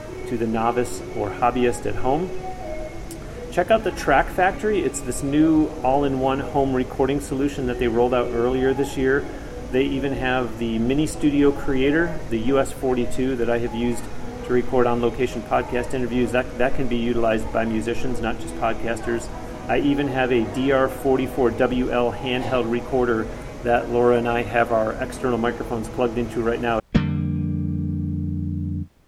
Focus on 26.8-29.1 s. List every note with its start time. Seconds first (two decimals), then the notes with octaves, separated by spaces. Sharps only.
26.95 F2 D3 G3 A#3